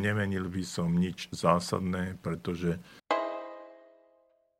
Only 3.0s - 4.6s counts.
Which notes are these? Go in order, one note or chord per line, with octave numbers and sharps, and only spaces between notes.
E4 G#4 C5 D#5